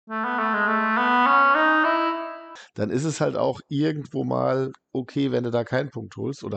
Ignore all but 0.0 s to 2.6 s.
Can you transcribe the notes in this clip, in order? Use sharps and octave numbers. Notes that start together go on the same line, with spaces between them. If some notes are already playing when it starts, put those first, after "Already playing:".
A3
B3
A3
G#3
A3
B3
C#4
D#4
E4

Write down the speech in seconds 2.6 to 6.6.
Dann ist es halt auch irgendwo mal okay, wenn du da keinen Punkt holst oder